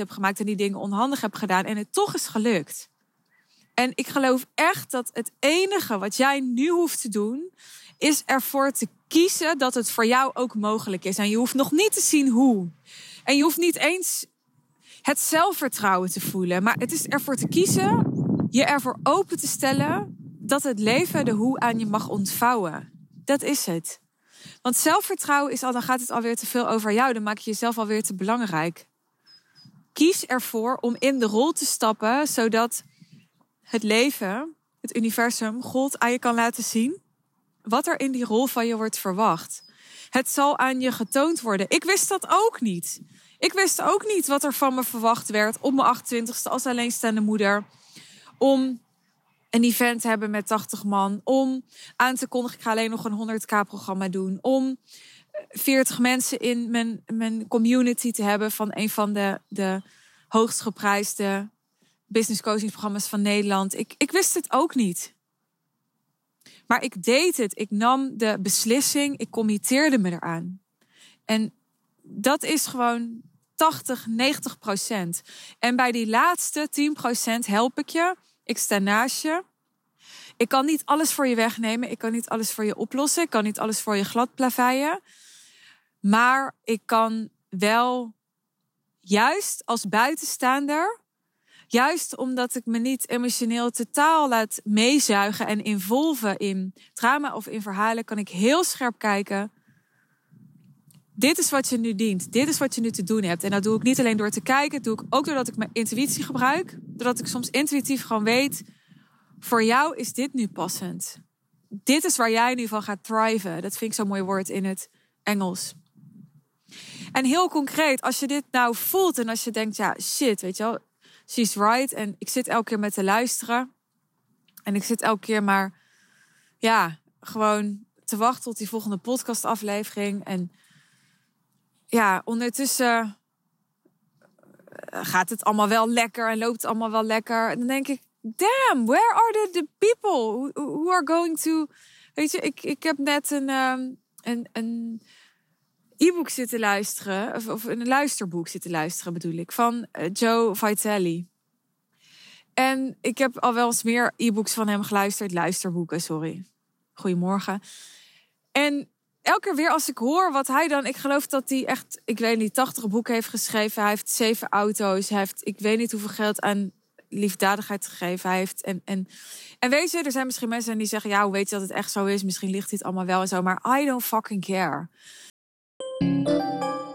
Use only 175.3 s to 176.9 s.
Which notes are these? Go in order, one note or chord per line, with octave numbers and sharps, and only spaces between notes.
C5
C#3 F3 C#4
D4 E4 B4 D5 E5
G5
C5 G#5 D6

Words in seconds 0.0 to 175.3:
heb gemaakt en die dingen onhandig heb gedaan en het toch is gelukt. En ik geloof echt dat het enige wat jij nu hoeft te doen, is ervoor te kiezen dat het voor jou ook mogelijk is. En je hoeft nog niet te zien hoe. En je hoeft niet eens het zelfvertrouwen te voelen. Maar het is ervoor te kiezen, je ervoor open te stellen dat het leven de hoe aan je mag ontvouwen. Dat is het. Want zelfvertrouwen is al, dan gaat het alweer te veel over jou. Dan maak je jezelf alweer te belangrijk. Kies ervoor om in de rol te stappen, zodat het leven, het universum, God aan je kan laten zien wat er in die rol van je wordt verwacht. Het zal aan je getoond worden. Ik wist dat ook niet. Ik wist ook niet wat er van me verwacht werd op mijn 28ste als alleenstaande moeder. Om een event te hebben met 80 man. Om aan te kondigen, ik ga alleen nog een 100k programma doen. Om 40 mensen in mijn, mijn community te hebben van een van de, de hoogst geprijsde business coaching programma's van Nederland. Ik, ik wist het ook niet. Maar ik deed het. Ik nam de beslissing. Ik committeerde me eraan. En dat is gewoon 80, 90 procent. En bij die laatste 10 procent help ik je. Ik sta naast je. Ik kan niet alles voor je wegnemen. Ik kan niet alles voor je oplossen. Ik kan niet alles voor je glad plaveien. Maar ik kan wel, juist als buitenstaander, juist omdat ik me niet emotioneel totaal laat meezuigen en involven in drama of in verhalen, kan ik heel scherp kijken dit is wat je nu dient. Dit is wat je nu te doen hebt. En dat doe ik niet alleen door te kijken. Doe ik ook doordat ik mijn intuïtie gebruik. Doordat ik soms intuïtief gewoon weet. Voor jou is dit nu passend. Dit is waar jij nu van gaat thriven. Dat vind ik zo'n mooi woord in het Engels. En heel concreet, als je dit nou voelt en als je denkt, ja, shit, weet je wel, she's right. En ik zit elke keer met te luisteren. En ik zit elke keer maar, ja, gewoon te wachten tot die volgende podcastaflevering. En ja, ondertussen eh, gaat het allemaal wel lekker en loopt het allemaal wel lekker. En dan denk ik, damn, where are the, the people who, are going to... Weet je, ik, ik heb net een, um, een, een e-book zitten luisteren, of, of een luisterboek zitten luisteren bedoel ik, van uh, Joe Vitale. En ik heb al wel eens meer e-books van hem geluisterd, luisterboeken, sorry. Goedemorgen. En elke keer weer als ik hoor wat hij dan. Ik geloof dat hij echt, ik weet niet, 80 boeken heeft geschreven. Hij heeft zeven auto's. Hij heeft, ik weet niet hoeveel geld aan liefdadigheid gegeven. Hij heeft. En, en, en weet je, er zijn misschien mensen die zeggen: Ja, hoe weet je dat het echt zo is? Misschien ligt dit allemaal wel en zo. Maar I don't fucking care.